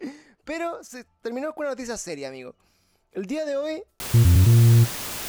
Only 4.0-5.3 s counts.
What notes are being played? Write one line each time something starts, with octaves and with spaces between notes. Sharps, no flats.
A#2
F2
F#2
A#2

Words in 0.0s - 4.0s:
Pero se terminó con una noticia seria, amigo. El día de hoy,